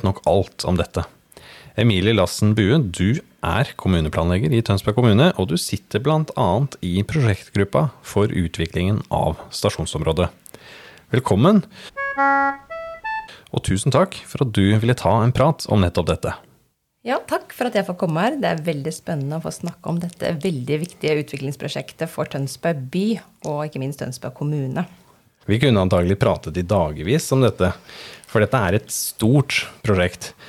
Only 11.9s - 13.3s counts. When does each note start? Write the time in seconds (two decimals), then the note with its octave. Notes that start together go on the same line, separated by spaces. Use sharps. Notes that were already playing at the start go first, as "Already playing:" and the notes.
11.97 C#5
12.17 C#4
12.70 E5
13.04 A5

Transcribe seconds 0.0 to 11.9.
nok alt om dette. Emilie Lassen Bue, du er kommuneplanlegger i Tønsberg kommune, og du sitter bl.a. i prosjektgruppa for utviklingen av stasjonsområdet. Velkommen,